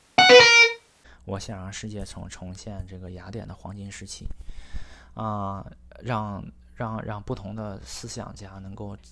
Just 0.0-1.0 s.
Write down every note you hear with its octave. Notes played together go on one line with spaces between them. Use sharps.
F#5
B4
A#4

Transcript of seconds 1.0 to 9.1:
我想让世界重重现这个雅典的黄金时期，啊，让让让不同的思想家能够